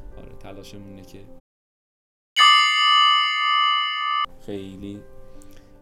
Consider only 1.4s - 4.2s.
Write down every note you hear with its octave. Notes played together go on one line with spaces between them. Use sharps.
D6 D#6 A6 C7 C#7 F#7